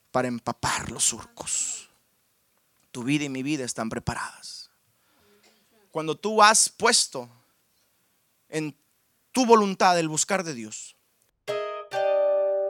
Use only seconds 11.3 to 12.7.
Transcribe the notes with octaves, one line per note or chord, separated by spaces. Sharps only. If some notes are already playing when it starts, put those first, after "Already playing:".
G#4 A#4 D#5 E5
D4 G4 D5 D#5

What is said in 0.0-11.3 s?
para empapar los surcos. Tu vida y mi vida están preparadas. Cuando tú has puesto en tu voluntad el buscar de Dios,